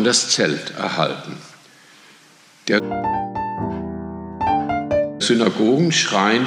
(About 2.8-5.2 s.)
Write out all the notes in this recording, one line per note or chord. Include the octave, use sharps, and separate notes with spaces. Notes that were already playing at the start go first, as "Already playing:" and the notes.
Already playing: A#2 G3 A#3 D4
F5
A5
G5
A5
E2 E3 G3
A5
D3 A3 D4 G5
F5
D5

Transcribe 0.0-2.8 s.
das Zelt erhalten. Der